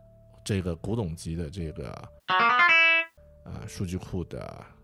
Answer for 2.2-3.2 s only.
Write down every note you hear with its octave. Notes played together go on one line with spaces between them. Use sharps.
F#3
A#3
B3
F4
E4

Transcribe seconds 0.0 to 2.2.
这个古董级的这个